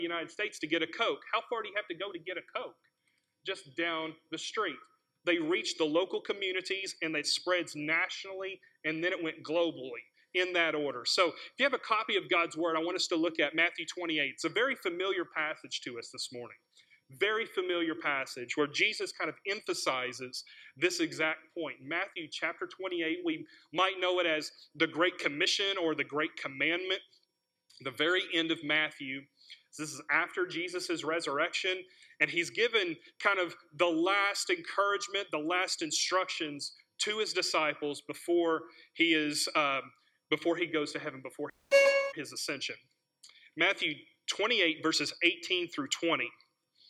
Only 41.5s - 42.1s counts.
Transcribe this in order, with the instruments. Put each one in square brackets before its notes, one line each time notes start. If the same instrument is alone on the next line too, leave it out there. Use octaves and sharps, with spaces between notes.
[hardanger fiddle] C#5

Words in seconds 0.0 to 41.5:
United States to get a Coke. How far do you have to go to get a Coke? Just down the street. They reached the local communities and it spreads nationally and then it went globally in that order. So, if you have a copy of God's Word, I want us to look at Matthew 28. It's a very familiar passage to us this morning. Very familiar passage where Jesus kind of emphasizes this exact point. Matthew chapter 28, we might know it as the Great Commission or the Great Commandment the very end of Matthew. This is after Jesus' resurrection, and he's given kind of the last encouragement, the last instructions to his disciples before he is um, before he goes to heaven, before